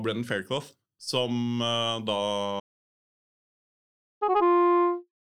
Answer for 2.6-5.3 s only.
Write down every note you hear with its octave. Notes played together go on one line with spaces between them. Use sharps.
G#4
F#4
G#4
F4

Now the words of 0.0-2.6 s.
Brennan Faircloth som uh, da